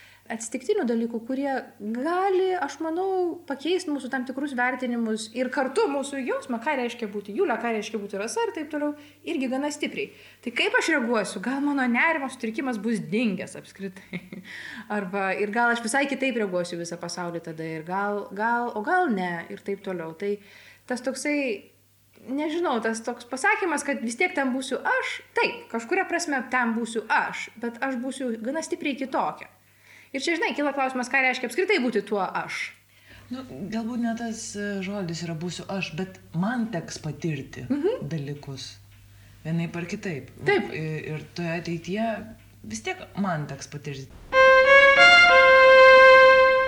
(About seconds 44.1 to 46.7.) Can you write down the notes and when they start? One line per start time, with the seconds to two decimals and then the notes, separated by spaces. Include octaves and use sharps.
44.34 C5
44.67 C#5
44.99 F5
45.31 C5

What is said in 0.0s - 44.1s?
atsitiktinių dalykų, kurie gali, aš manau, pakeisti mūsų tam tikrus vertinimus ir kartu mūsų jausmą, ką reiškia būti Julė, ką reiškia būti Rasa ir taip toliau, irgi gana stipriai. Tai kaip aš reaguosiu, gal mano nerimo sutrikimas bus dingęs apskritai. Arba ir gal aš visai kitaip reaguosiu visą pasaulį tada ir gal, gal, o gal ne ir taip toliau. Tai tas toksai nežinau, tas toks pasakymas, kad vis tiek ten būsiu aš, taip, kažkuria prasme ten būsiu aš, bet aš būsiu gana stipriai kitokia. Ir čia, žinai, kyla klausimas, ką reiškia apskritai būti tuo aš. Nu, galbūt ne tas e, žodis yra būsiu aš, bet man teks patirti mhm. dalykus. Vienaip ar kitaip. Taip. Ir toje ateityje vis tiek man teks patirti.